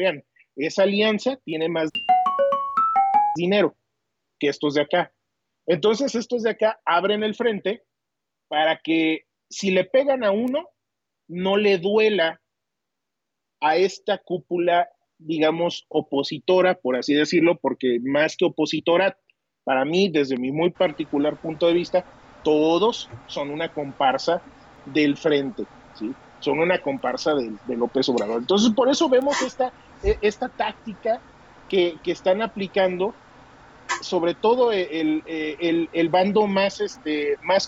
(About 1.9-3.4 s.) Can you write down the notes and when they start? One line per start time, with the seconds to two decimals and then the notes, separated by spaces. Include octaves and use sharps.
1.95 F7
2.09 F#5
2.26 C#6
2.39 C#5
2.52 C#6
2.77 E6
2.96 G5
3.14 G#5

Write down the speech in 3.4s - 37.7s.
dinero que estos de acá. Entonces, estos de acá abren el frente para que si le pegan a uno, no le duela a esta cúpula, digamos, opositora, por así decirlo, porque más que opositora, para mí, desde mi muy particular punto de vista, todos son una comparsa del frente, ¿sí? Son una comparsa de, López Obrador. Entonces, por eso vemos esta, e, esta táctica que, están aplicando, sobre todo el, el, bando más, este, más